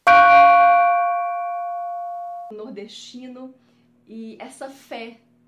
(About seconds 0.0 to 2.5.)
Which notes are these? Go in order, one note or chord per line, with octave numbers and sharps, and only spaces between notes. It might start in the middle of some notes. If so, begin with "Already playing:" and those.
F5 C#6 F#6 G6 D7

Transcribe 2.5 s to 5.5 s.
nordestino e essa fé,